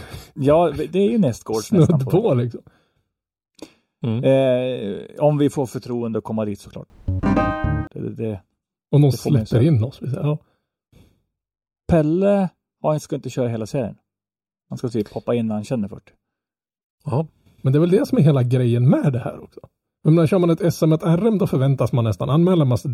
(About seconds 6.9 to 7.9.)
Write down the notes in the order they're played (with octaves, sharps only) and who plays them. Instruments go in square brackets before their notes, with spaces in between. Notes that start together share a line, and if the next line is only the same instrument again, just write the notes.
[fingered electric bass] F#2
[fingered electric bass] G#1 F#2 D4 [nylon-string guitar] C3 G3
[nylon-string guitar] D#4 C5 G5
[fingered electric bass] D#2 A2 D3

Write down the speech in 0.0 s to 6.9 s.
Ja, det är ju nästgårds nästan. Snudd På. på liksom. Mm. Eh, om vi får förtroende att komma dit såklart.